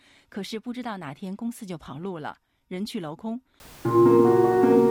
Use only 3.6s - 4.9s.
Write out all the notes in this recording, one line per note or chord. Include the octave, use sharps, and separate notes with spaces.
A#2
A#3
F#4
F#4
A#3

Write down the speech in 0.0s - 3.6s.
可是不知道哪天公司就跑路了，人去楼空，